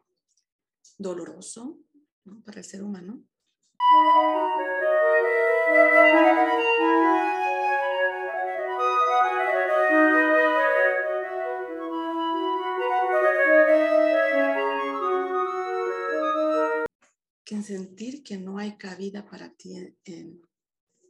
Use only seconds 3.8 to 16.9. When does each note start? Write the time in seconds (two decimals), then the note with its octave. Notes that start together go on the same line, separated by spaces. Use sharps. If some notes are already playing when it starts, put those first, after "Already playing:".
Already playing: B5
3.90 D#4
3.96 D#5
4.06 E5
4.12 D#4 F#5
4.25 G#5
4.34 F#4 A#5
4.56 F#4 C#5
4.78 F#4 D#5
5.01 A#4
5.23 B4 E5
5.45 B4
5.67 D#4
5.89 D#4 B5
6.02 A#5
6.12 E4 G#5
6.23 F#5
6.34 A#4 F#5
6.44 B5
6.56 A#4 A#5
6.78 E4 G#5
7.00 F#4
7.23 F#4
7.45 C#5
7.67 C#5
7.82 B5
7.90 F#4 A#5
8.03 A#5
8.11 C#5 G#5
8.26 E5
8.33 F#4 F#5
8.44 E5
8.55 F#4 D#5
8.67 B5
8.78 B4 D#6
8.99 B4 E5
9.11 F#5
9.22 F#4 G#5
9.37 E5
9.45 F#4 D#5
9.52 C#5
9.67 F#4 D#5
9.89 D#4
10.11 B4
10.33 B4
10.56 C#5
10.77 F#4
11.00 F#4 D#5
11.22 F#4 E5
11.44 B4
11.67 E4
11.78 C#6
11.89 E4 B5
12.10 E4
12.33 F#4
12.55 F#4
12.77 B4 A#5
12.89 F#5
13.00 F#4
13.11 D#5
13.22 C#5 D#5
13.33 D#5
13.37 C#5
13.44 D#4
13.51 D#5
13.66 D#4 E5
13.88 D#4
14.11 C#5
14.32 C#4
14.54 G#4 A#5
14.77 C#4 C#6
14.92 E6
14.99 F#4 D#6
15.11 C#6
15.22 F#4 C#6
15.33 D#6
15.44 F#4 E6
15.66 A#4
15.89 C#5
16.10 D#4
16.20 D#6
16.32 D#4 E6
16.48 E6
16.54 A#4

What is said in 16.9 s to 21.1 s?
que en sentir que no hay cabida para ti en,